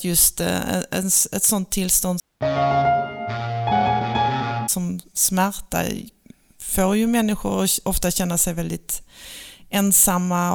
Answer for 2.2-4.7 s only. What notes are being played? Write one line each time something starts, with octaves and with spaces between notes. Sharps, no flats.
C#3 D#5
F5
F5
F5
A#2
G#5
G#2 F#5
A#2 G#5
A#2
A#2 G#5
C3
A#2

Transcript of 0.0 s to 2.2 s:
just eh, ett sånt tillstånd